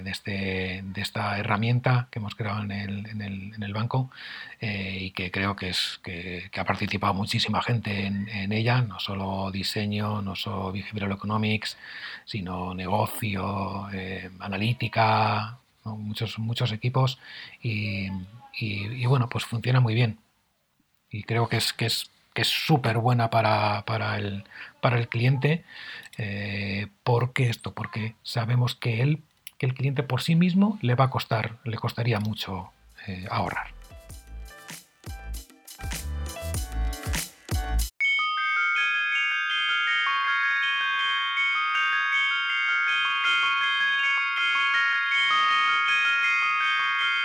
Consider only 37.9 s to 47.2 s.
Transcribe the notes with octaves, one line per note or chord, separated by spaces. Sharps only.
C#7 G7
D#6
G6 C7
F6
G#6 D#7 G7
G#6
C#7 F7
G6
C7 D#7 G7
F6
A#6 C#7 G7
C#6
F6 G#6 C7
G#6
D#7 G7
G6
C7 G7
G#6
C#7 G7
D#6
G6 C#7 F7
G#6
C#7 G7
F6
C7 F7
F6
G#6 D#7 G7
C#6
F6 C7 D#7 G7
C#6
G#6 C7 G7
G#6
C#7 F7
C#6
F6 C7 D#7 G7
C#6
F6 A#6 C#7
G#6
C#7 G7
D#6
A#6 D#7 G7
F6
G#6 D#7 G7
F6
C7 D#7
D#6
G6 C#7 G7
C#6
F6 C7 G7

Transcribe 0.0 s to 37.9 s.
de, este, de, esta herramienta que hemos creado en el, en el, en el banco eh, y que creo que, es, que, ha participado muchísima gente en, ella, no solo diseño, no solo behavioral economics, sino negocio, eh, analítica, muchos, muchos equipos y, y, bueno, pues funciona muy bien. Y creo que es, que es que es súper buena para, para, el, para el cliente. Eh, ¿Por qué esto? Porque sabemos que, él, que el cliente por sí mismo le va a costar, le costaría mucho eh, ahorrar.